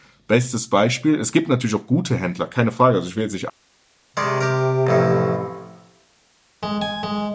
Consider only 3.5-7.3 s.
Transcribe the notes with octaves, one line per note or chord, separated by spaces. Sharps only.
C3 D#3 G#3 D4
G4 A#4
A1 F2 A2
G#3
G#5
G#3